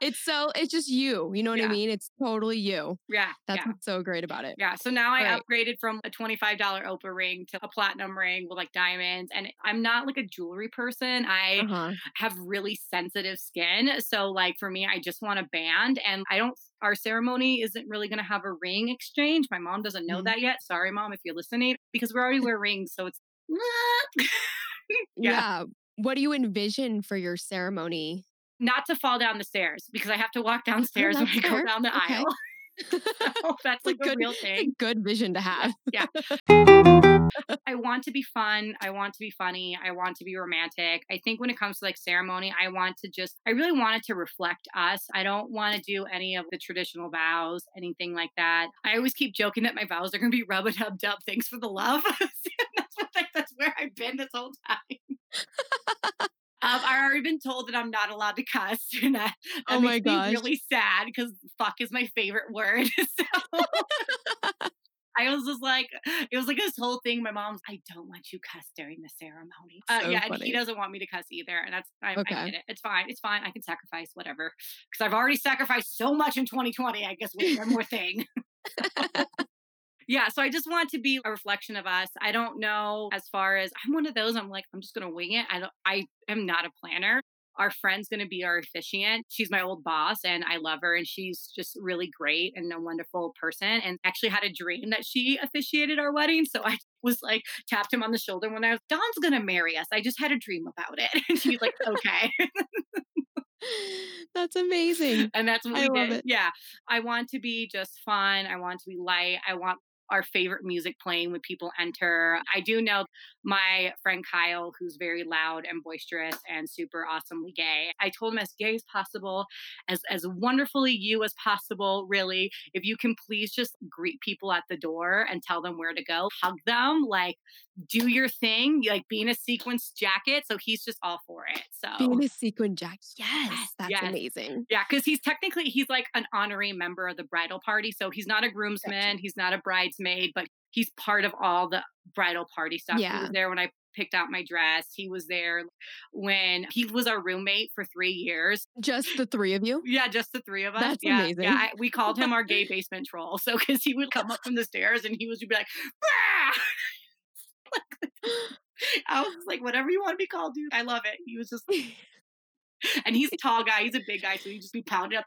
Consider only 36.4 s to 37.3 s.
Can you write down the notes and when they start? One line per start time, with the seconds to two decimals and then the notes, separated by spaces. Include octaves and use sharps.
36.49 E2 G#4
36.67 E3 G4
36.85 E2 F4
37.02 E2 G4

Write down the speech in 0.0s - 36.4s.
It's so, it's just you. You know what yeah. I mean? It's totally you. Yeah. That's yeah. so great about it. Yeah. So now I right. upgraded from a $25 Oprah ring to a platinum ring with like diamonds. And I'm not like a jewelry person. I uh-huh. have really sensitive skin. So, like, for me, I just want a band. And I don't, our ceremony isn't really going to have a ring exchange. My mom doesn't know mm-hmm. that yet. Sorry, mom, if you're listening, because we already wear rings. So it's, yeah. yeah. What do you envision for your ceremony? Not to fall down the stairs because I have to walk downstairs oh, when I go down the okay. aisle. so that's like a, good, real thing. Good vision to have. yeah.